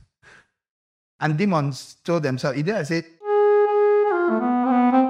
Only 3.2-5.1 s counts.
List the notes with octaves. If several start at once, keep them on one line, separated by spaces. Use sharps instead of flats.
G#4
G#4
G#4
F4
A3
B3
C4
B3
C4